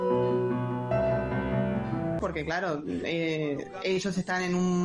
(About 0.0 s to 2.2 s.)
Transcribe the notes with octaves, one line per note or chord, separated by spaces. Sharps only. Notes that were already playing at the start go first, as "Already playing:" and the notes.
Already playing: F#3 B4
B2
B2
B2
B2
C2 E5
C2
C2
C2
A2
E3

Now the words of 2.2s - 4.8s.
porque claro, eh, ellos están en un